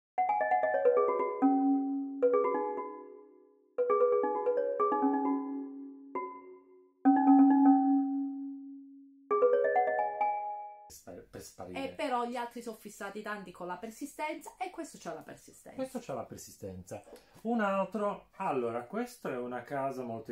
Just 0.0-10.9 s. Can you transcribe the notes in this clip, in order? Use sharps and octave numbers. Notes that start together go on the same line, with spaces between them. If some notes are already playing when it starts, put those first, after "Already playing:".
F#5
G#5
D#5
F#5
D#5
C#5
B4
G#4
F#4
F#4
C#4
B4
G#4
F#4
D#4
F#4
B4
G#4
B4
G#4
D#4
F#4
B4
C#5
G#4
D#4
C#4
D#4
F#4
F#4
C#4
D#4
C#4
C#4
D#4
C#4
G#4
B4
C#5
D#5
F#5
D#5
G#5
G#5